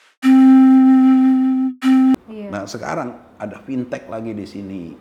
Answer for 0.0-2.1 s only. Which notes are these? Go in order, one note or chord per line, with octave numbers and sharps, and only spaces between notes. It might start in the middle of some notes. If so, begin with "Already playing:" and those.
C4
C4